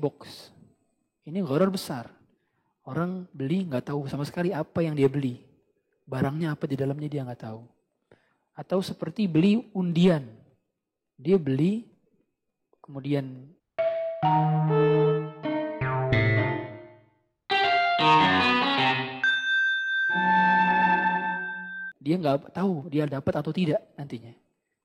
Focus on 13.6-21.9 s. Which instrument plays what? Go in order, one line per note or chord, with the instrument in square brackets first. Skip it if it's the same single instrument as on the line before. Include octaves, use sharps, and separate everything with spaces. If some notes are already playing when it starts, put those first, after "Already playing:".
[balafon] E5
[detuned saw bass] D#3 [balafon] F#5 A#5
[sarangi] A4
[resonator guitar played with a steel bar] A3 D#4
[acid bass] C3
[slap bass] A2
[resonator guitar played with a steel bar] A3 D#4 F4
[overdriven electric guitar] G4
F5
D#3
F#2
B3
C#4
C3
[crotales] G6
[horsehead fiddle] F#3 A5